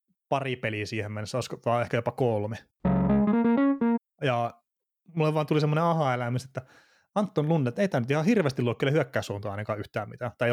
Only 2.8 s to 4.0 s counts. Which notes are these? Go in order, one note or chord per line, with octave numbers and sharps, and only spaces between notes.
C#2 C#3 F#3
G#3
G#3
A#3
A#3
C#4
A#3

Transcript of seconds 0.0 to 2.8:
pari peliä siihen mennessä, olisiko vaan ehkä jopa kolme,